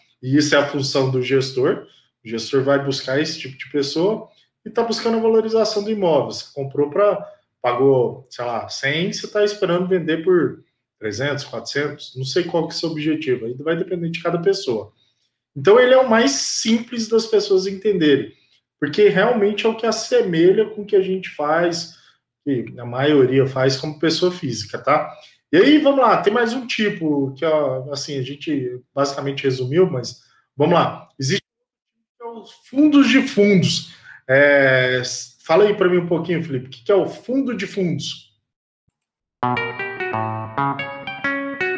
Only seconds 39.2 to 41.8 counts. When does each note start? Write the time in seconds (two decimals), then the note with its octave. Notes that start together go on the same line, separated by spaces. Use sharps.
39.43 B2
39.57 A#4
39.79 G4
40.00 F#4
40.13 A2
40.58 C#3
40.79 C#5
41.07 G5
41.24 C#4
41.61 F#4